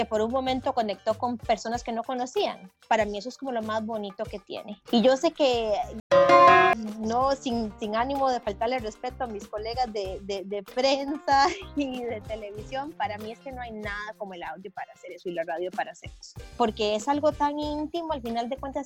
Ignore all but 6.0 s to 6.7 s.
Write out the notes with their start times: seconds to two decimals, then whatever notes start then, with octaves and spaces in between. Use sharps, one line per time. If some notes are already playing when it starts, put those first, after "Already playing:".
6.11 F3 C#5
6.29 F4
6.47 F#3 F5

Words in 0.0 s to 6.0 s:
por un momento conectó con personas que no conocían. Para mí eso es como lo más bonito que tiene. Y yo sé que